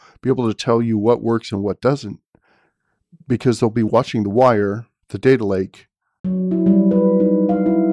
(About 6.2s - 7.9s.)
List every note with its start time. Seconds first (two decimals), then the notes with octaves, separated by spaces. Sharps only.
6.25 F#3
6.51 E4
6.66 G3
6.91 B4
7.20 D#4
7.49 F5
7.66 E4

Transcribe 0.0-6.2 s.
be able to tell you what works and what doesn't because they'll be watching the wire, the data lake,